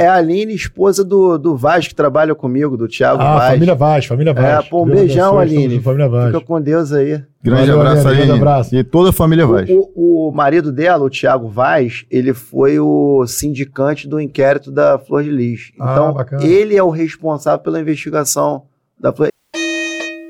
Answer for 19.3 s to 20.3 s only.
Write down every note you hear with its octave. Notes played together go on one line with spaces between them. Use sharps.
E4 D#5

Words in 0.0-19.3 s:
é, é a Aline, esposa do, do Vaz, que trabalha comigo, do Thiago ah, Vaz. família Vaz, família Vaz. É, pô, um Deus beijão, abençoe, estamos Aline. Família Vaz. Fica com Deus aí. Grande Valeu, abraço, Aline, grande abraço. E toda a família Vaz. O, o marido dela, o Thiago Vaz, ele foi o sindicante do inquérito da Flor de Lis. Ah, Então, bacana. ele é o responsável pela investigação da Flor.